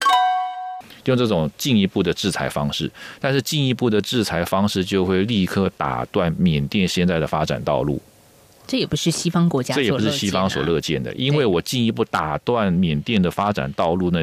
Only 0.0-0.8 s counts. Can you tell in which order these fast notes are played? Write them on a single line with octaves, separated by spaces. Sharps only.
G6 C#6 F#5 B5